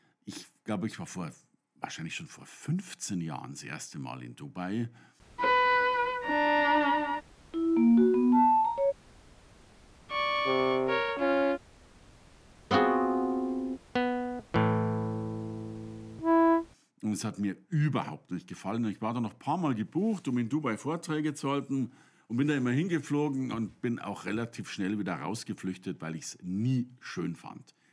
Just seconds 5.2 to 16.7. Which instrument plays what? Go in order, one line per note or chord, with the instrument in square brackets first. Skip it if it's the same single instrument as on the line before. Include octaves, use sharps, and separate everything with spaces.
[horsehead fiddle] B4
D4 A#5
[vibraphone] E4
A#3
F#4
B3
A5
A#5
C#5
[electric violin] D5 C#6
[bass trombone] C3
[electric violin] A#4 C#5
[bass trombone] C#4 [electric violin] F4
[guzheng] B3 C4 F4 F#4 G#4
[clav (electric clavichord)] B3
A2 E3
[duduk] E4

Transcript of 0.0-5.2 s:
ich glaube, ich war vor, wahrscheinlich schon vor 15 Jahren das erste Mal in Dubai.